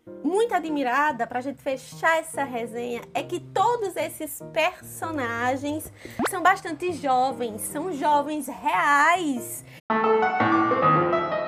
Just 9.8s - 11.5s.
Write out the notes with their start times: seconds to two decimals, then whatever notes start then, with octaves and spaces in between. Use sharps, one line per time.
9.90 A3
10.04 A4
10.22 F#5
10.40 A2
10.52 D6
10.71 C4
10.82 D#2
10.96 F3
11.13 E5
11.32 D#5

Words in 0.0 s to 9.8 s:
muito admirada para a gente fechar essa resenha é que todos esses personagens são bastante jovens, são jovens reais.